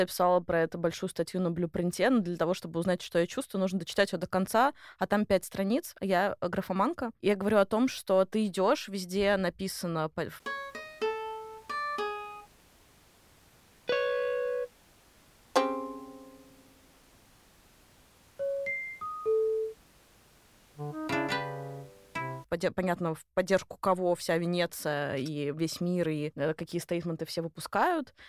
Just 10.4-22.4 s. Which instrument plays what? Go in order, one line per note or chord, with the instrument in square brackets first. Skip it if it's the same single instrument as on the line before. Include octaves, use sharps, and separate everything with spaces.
[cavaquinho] C#5
D#5
A4
D5
G#4
[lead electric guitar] B4 C#5
[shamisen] C#3 C4 G4
[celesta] C#5
C7
D#6
A4
[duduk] D3
D#4
[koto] C#3 D4 [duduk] E4
[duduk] C#3 [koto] D4 G4 B4
[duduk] C3 [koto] E4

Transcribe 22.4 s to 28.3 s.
понятно, в поддержку кого вся Венеция и весь мир, и э, какие стейтменты все выпускают.